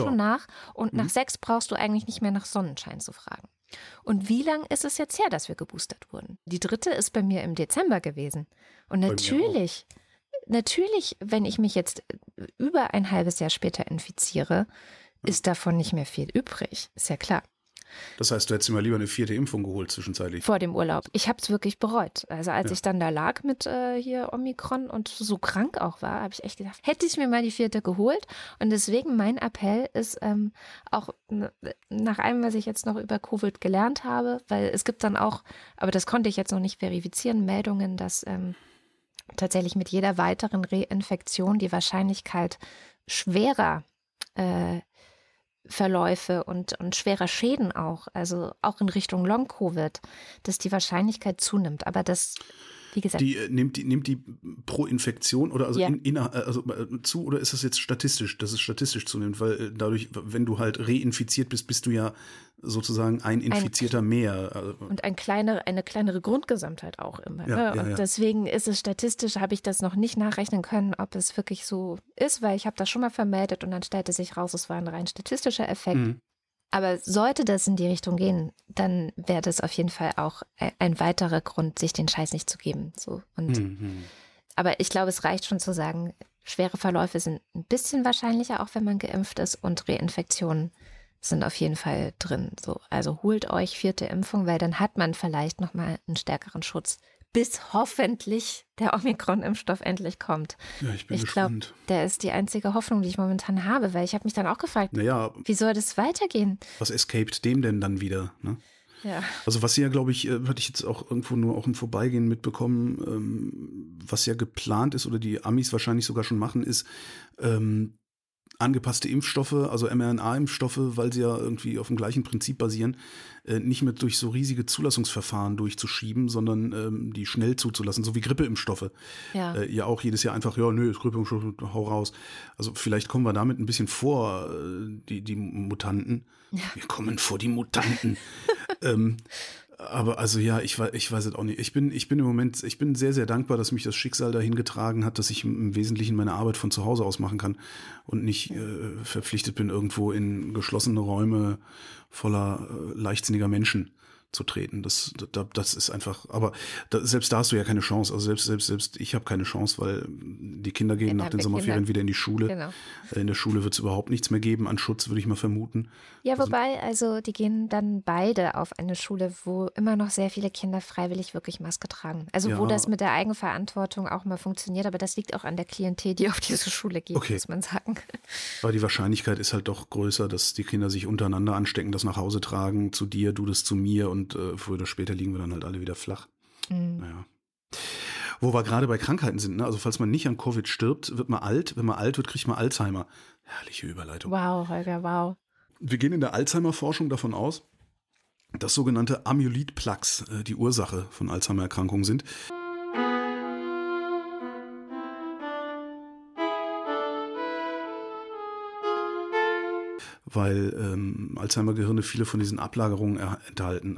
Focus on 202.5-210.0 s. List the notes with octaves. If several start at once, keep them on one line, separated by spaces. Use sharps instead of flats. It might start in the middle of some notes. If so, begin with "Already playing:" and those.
Already playing: F4
B3 G#4
F4
B3
C4 E4
D4
E4 G#4
D4 A4
E4 B4
A4
G#4
F4 G#4
F4 A4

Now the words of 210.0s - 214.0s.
weil ähm, Alzheimer-Gehirne viele von diesen Ablagerungen enthalten.